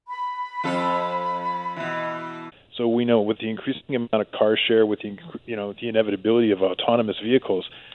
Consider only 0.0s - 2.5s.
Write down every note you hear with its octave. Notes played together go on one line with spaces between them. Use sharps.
B5
F2 F4 A4
B2 E3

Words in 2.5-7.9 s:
So we know with the increasing amount of car share, with the you know the inevitability of autonomous vehicles,